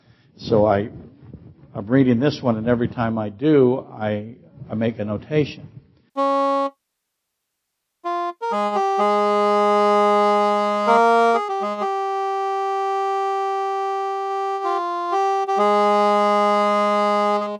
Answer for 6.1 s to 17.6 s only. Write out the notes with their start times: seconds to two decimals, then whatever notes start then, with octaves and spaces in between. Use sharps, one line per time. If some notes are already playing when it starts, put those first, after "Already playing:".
6.17 C#4
8.05 F4
8.42 A#4
8.52 G#3 G#4
8.75 G4
8.99 G#3 G#4
10.87 A#3 A#4
11.34 G#4
11.49 G4
11.61 G#3 G#4
11.81 G4
14.64 F4
15.12 G4
15.48 G4
15.58 G#3 G#4
17.41 G#4